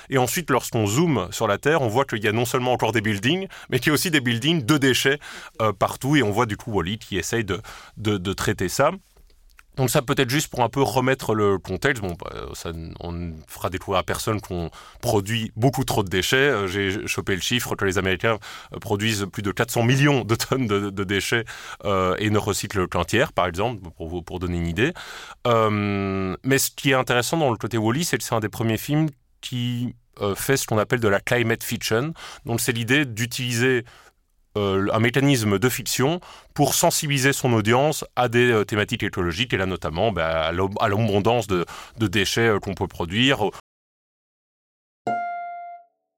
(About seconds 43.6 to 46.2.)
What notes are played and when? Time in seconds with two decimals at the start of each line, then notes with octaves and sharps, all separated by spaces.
45.07 F5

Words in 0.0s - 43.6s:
Et ensuite, lorsqu'on zoome sur la Terre, on voit qu'il y a non seulement encore des buildings, mais qu'il y a aussi des buildings de déchets euh, partout. Et on voit du coup Wally qui essaye de, de, de traiter ça. Donc ça peut être juste pour un peu remettre le contexte. Bon, bah, ça, on fera découvrir à personne qu'on produit beaucoup trop de déchets. Euh, j'ai chopé le chiffre que les Américains euh, produisent plus de 400 millions de tonnes de, déchets euh, et ne recyclent qu'un tiers, par exemple, pour, pour donner une idée. Mais ce qui est intéressant dans le côté Wally, c'est que c'est un des premiers films qui fait ce qu'on appelle de la climate fiction. Donc c'est l'idée d'utiliser euh, un mécanisme de fiction pour sensibiliser son audience à des euh, thématiques écologiques et là notamment bah, à l'abondance de, déchets euh, qu'on peut produire,